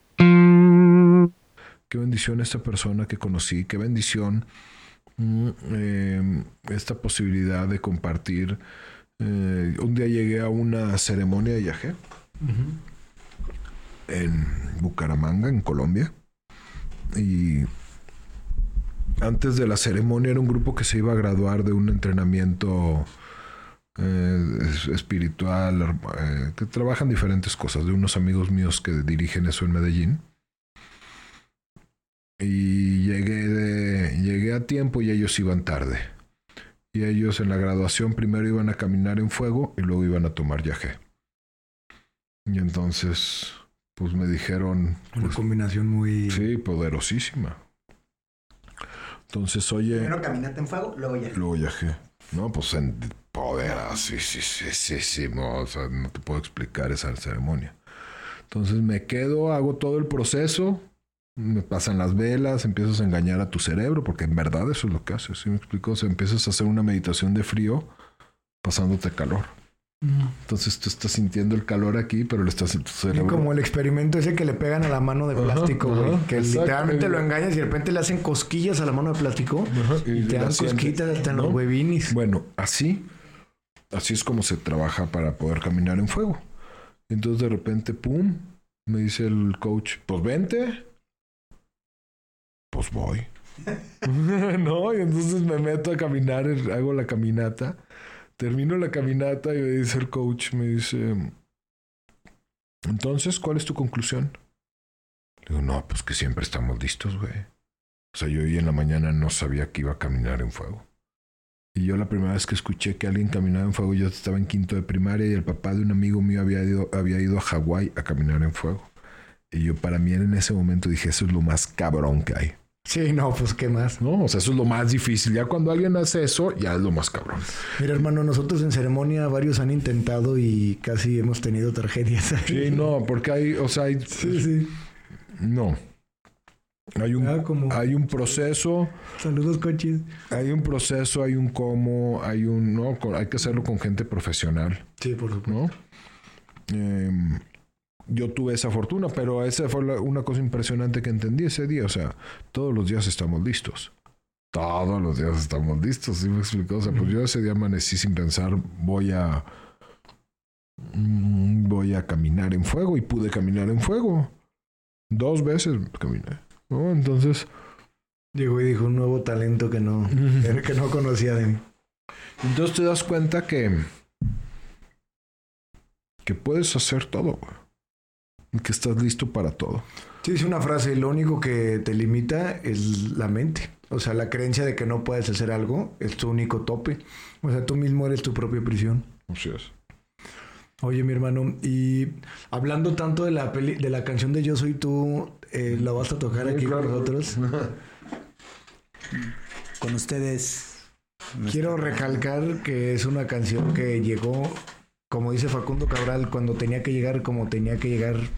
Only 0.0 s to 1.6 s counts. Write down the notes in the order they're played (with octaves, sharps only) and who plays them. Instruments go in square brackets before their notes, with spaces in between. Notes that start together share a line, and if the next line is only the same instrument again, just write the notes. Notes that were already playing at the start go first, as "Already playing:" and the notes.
[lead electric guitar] F3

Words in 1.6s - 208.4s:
qué bendición esta persona que conocí, qué bendición mm, eh, esta posibilidad de compartir. Eh, un día llegué a una ceremonia de yajé en Bucaramanga, en Colombia, y antes de la ceremonia era un grupo que se iba a graduar de un entrenamiento eh, espiritual, eh, que trabajan diferentes cosas, de unos amigos míos que dirigen eso en Medellín. Y llegué, llegué a tiempo y ellos iban tarde. Y ellos en la graduación primero iban a caminar en fuego y luego iban a tomar yaje. Y entonces, pues me dijeron... Una pues, combinación muy... Sí, poderosísima. Entonces, oye... Primero caminata en fuego, luego ya. Luego yaje. No, pues en poder así, sí, sí, sí, sí, no, o sea, no te puedo explicar esa ceremonia. Entonces me quedo, hago todo el proceso, me pasan las velas, empiezas a engañar a tu cerebro, porque en verdad eso es lo que haces, ¿sí me explico? O sea, empiezas a hacer una meditación de frío pasándote calor. Entonces tú estás sintiendo el calor aquí, pero le estás en tu Y cerebro. como el experimento ese que le pegan a la mano de Ajá, plástico, güey. ajá, que literalmente lo engañas y de repente le hacen cosquillas a la mano de plástico Ajá, y, te dan cosquitas hasta en ¿no? los huevinis. Bueno, así, así es como se trabaja para poder caminar en fuego. Entonces de repente, pum, me dice el coach, pues vente. Pues voy. no, y entonces me meto a caminar, hago la caminata, termino la caminata y me dice el coach, me dice, entonces, ¿cuál es tu conclusión? Le digo, no, pues que siempre estamos listos, güey. O sea, yo hoy en la mañana no sabía que iba a caminar en fuego. Y yo la primera vez que escuché que alguien caminaba en fuego, yo estaba en quinto de primaria y el papá de un amigo mío había ido, había ido a Hawái a caminar en fuego. Y yo para mí en ese momento dije, eso es lo más cabrón que hay. Sí, no, pues qué más. No, o sea, eso es lo más difícil. Ya cuando alguien hace eso, ya es lo más cabrón. Mira, hermano, nosotros en ceremonia varios han intentado y casi hemos tenido tragedias. ahí. Sí, no, porque hay, o sea, hay, Sí, sí. no. Hay un, Ah, como- hay un proceso, Saludos, coches. hay un proceso, hay un cómo, hay un, no, hay que hacerlo con gente profesional. Sí, por supuesto. ¿no? Em, yo tuve esa fortuna, pero esa fue la- una cosa impresionante que entendí ese día. O sea, todos los días estamos listos. Todos los días estamos listos, ¿sí me explicó? O sea, pues yo ese día amanecí sin pensar, voy a. mm, Voy a caminar en fuego y pude caminar en fuego. Dos veces caminé. ¿no? Entonces, Llegó y dijo un nuevo talento que no, que no conocía de mí. entonces te das cuenta que. que puedes hacer todo, güey. Que estás listo para todo. Sí, es una frase, lo único que te limita es la mente. O sea, la creencia de que no puedes hacer algo es tu único tope. O sea, tú mismo eres tu propia prisión. Así es. Oye, mi hermano, y hablando tanto de la peli, de la canción de Yo Soy Tú, eh, ¿la vas a tocar aquí con nosotros? Con ustedes. Quiero recalcar que es una canción que llegó, como dice Facundo Cabral, cuando tenía que llegar, como tenía que llegar